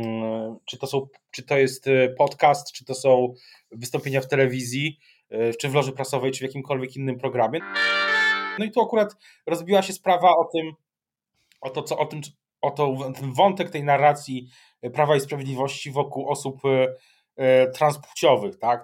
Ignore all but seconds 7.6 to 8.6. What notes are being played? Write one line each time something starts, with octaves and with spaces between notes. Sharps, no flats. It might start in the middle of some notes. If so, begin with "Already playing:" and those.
Already playing: G3 D4 F4
A#4 D5
A4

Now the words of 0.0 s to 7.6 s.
czy to, są, czy to jest y, podcast, czy to są wystąpienia w telewizji, czy w loży prasowej, czy w jakimkolwiek innym programie.